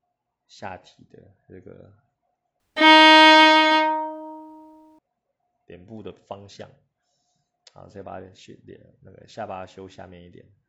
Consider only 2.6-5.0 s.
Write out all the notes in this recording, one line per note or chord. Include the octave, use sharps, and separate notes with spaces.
D#4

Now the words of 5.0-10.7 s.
脸部的方向。好，再把修脸那个下巴修下面一点。